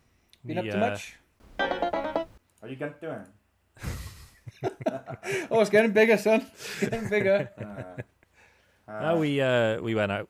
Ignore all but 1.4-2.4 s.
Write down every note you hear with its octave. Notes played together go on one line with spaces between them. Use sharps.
F3 A#3 C#4 G4
F#4
F4
G#3 C#4 E4
D#4
E4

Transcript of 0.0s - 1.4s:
Been Me, up to uh, much?